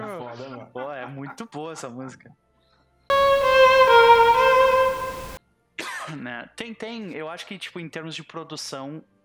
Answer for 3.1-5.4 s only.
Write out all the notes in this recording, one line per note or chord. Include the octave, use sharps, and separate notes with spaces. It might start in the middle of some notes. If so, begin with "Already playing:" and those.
Already playing: C#5
C5
A#4
C5